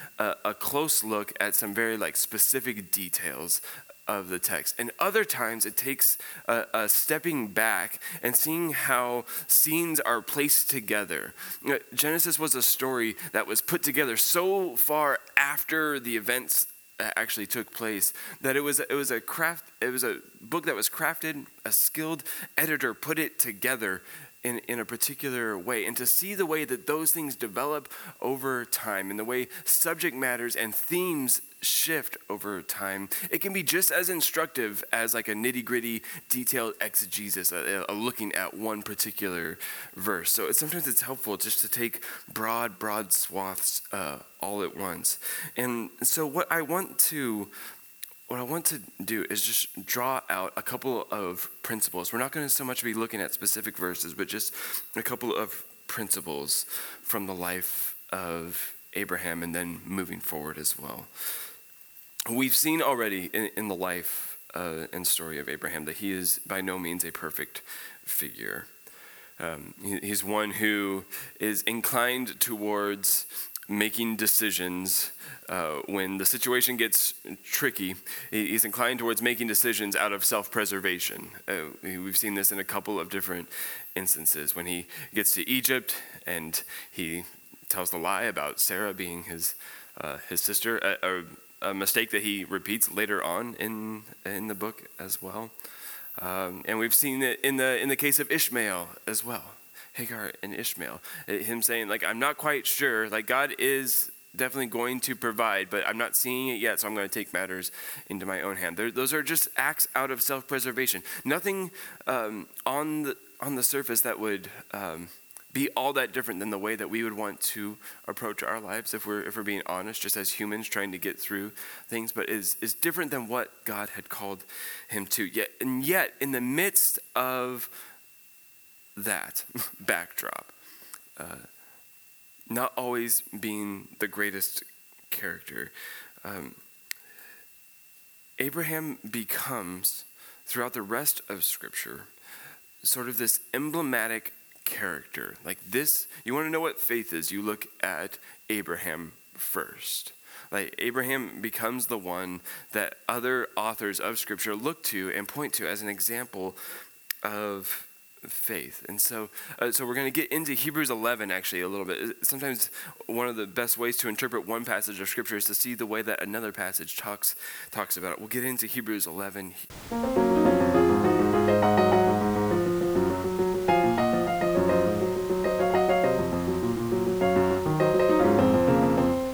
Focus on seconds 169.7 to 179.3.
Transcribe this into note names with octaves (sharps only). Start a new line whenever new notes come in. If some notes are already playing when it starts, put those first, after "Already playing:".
A#3
C4
F#3 A#3 C#4
F#3
D#4
F2 C#4 F4
F2
F3 F4 G#4
G#2
F3 D#4 F#4
G#2
G#2 F4 G#4
G#2 C5 D#5
G#2 D#5 F#5
F#3 D#5 F#5
F#3 D#5 F#5
G#2
G#2
G#2
F3
F3
F3
F#2
F#3
F#3
F#3
F#3
F3 F5 G#5
A#2
A#2 D#5 F#5
F3
F3 F5
F3 D#5
F#2 C#5
F3 C5 D#5
G#2
F#3
F#3
F#3
F#3 C5 D#5
F#3 C#5 F5
F5
F#3 D#5 F#5
F#3 C#5 F5
C3 C5 D#5
F2
F2
F#3
A#2
A#2
F#3
F#3
F#2 C#5 F5
F#2
F#3
D#3
F#3 C5 D#5
F#3
C5 D#5
F#3 D#4
G#2 C#4 F4
F2 C4
F2
C#3 A#3
F2
F2 C4